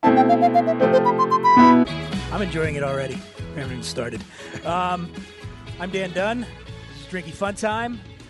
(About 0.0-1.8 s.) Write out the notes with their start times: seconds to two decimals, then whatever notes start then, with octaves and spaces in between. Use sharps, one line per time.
0.03 B2 A3 C4 E4 A5
0.16 G5
0.29 F5
0.41 F5
0.54 F5
0.67 E5
0.80 C3 F3 A3 C4 C5
0.93 C5
1.05 B5
1.18 C6
1.31 C6
1.44 B5
1.57 B2 B3 E4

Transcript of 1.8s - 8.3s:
I'm enjoying it already. We haven't even started. Um, I'm Dan Dunn. This is Drinky Fun Time.